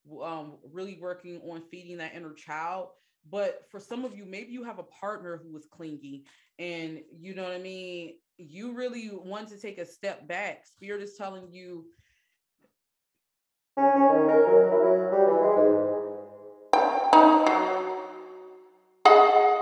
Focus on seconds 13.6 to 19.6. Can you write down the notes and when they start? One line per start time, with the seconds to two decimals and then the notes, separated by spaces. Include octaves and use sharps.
13.77 C#4
13.96 C#4
14.09 D#3
14.29 A#4
14.47 F#3
14.71 E4
14.84 F#3
15.12 G3
15.26 E3
15.42 G#3
15.56 G#2
16.73 G5
17.13 D#4
17.46 F#3
19.05 G#4 D#5 F#5